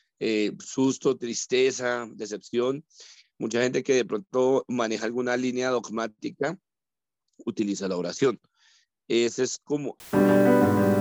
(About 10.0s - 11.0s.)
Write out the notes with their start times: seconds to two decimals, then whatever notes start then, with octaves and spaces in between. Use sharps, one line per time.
10.13 B2 D3 G3
10.29 G3
10.45 B3
10.61 G#2 B3
10.77 G3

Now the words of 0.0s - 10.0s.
eh, susto, tristeza, decepción. Mucha gente que de pronto maneja alguna línea dogmática utiliza la oración. Ese es como,